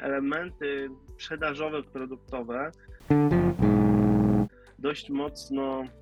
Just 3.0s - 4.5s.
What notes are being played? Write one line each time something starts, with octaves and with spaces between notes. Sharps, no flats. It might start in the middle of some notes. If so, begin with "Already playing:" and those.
D3
F#1 F3
B1 G#2